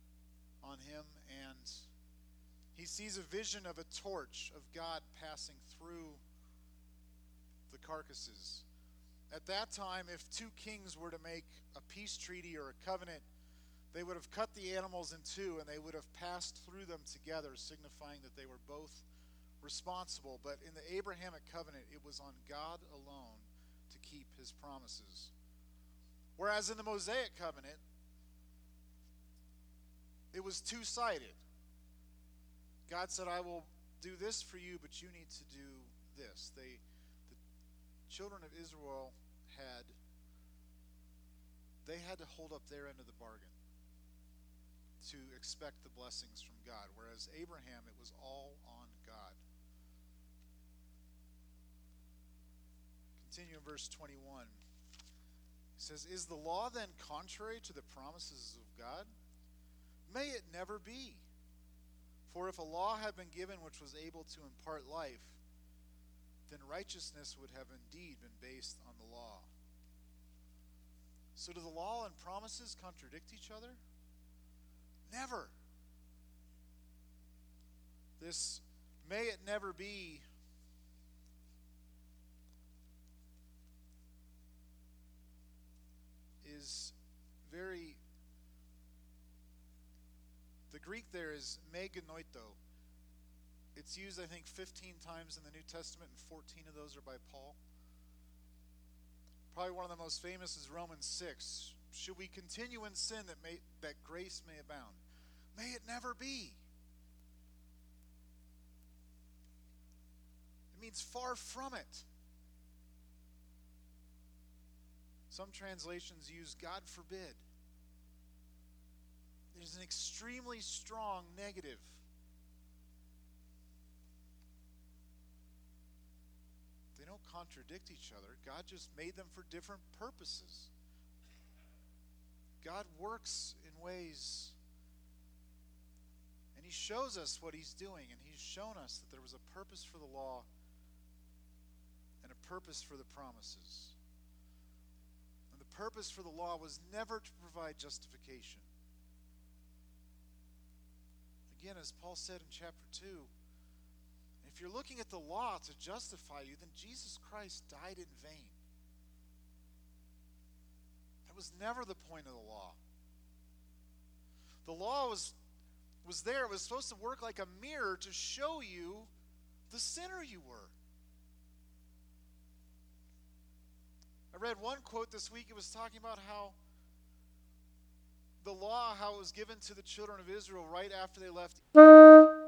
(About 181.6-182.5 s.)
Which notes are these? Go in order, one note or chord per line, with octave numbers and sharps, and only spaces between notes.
D#4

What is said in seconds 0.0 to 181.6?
on him, and he sees a vision of a torch of God passing through the carcasses. At that time, if two kings were to make a peace treaty or a covenant, they would have cut the animals in two and they would have passed through them together, signifying that they were both responsible. But in the Abrahamic covenant, it was on God alone to keep his promises. Whereas in the Mosaic covenant, it was two sided. God said, I will do this for you, but you need to do this. They, the children of Israel had, they had to hold up their end of the bargain to expect the blessings from God, whereas Abraham, it was all on God. Continue in verse 21. He says, Is the law then contrary to the promises of God? May it never be. For if a law had been given which was able to impart life, then righteousness would have indeed been based on the law. So, do the law and promises contradict each other? Never. This may it never be is very the Greek there is me genoito. It's used, I think, 15 times in the New Testament, and 14 of those are by Paul. Probably one of the most famous is Romans 6. Should we continue in sin that, may, that grace may abound? May it never be. It means far from it. Some translations use God forbid. There's an extremely strong negative. They don't contradict each other. God just made them for different purposes. God works in ways, and He shows us what He's doing, and He's shown us that there was a purpose for the law and a purpose for the promises. And the purpose for the law was never to provide justification. Again, as Paul said in chapter 2, if you're looking at the law to justify you, then Jesus Christ died in vain. Was never the point of the law. The law was, was there, it was supposed to work like a mirror to show you the sinner you were. I read one quote this week, it was talking about how the law, how it was given to the children of Israel right after they left